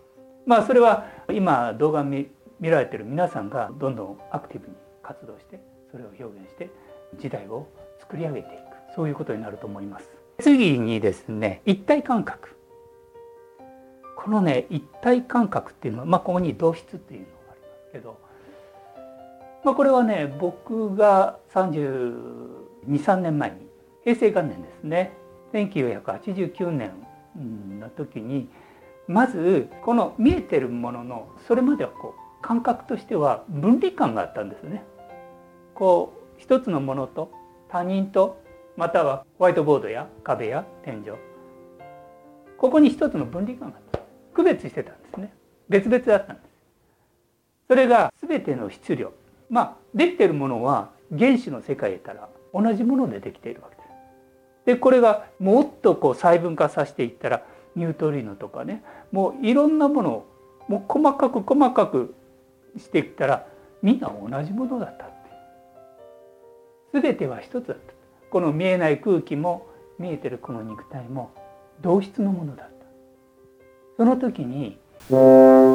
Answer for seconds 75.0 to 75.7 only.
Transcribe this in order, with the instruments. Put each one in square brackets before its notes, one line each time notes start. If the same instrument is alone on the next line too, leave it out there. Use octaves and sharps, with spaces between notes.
[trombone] C3